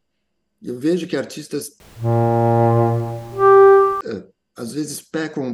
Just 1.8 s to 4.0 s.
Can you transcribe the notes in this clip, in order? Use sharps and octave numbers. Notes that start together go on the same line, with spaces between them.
A#2
G4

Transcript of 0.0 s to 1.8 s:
Eu vejo que artistas